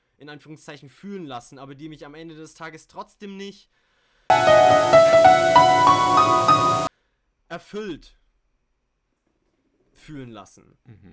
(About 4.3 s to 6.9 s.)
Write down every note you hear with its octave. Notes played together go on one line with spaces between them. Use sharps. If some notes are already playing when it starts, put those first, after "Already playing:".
Already playing: E5 F#5 G#5 A5
D#5
D#5
E5
E5
F#5
B5
C#6
D#6
D#6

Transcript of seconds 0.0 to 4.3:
in Anführungszeichen fühlen lassen, aber die mich am Ende des Tages trotzdem nicht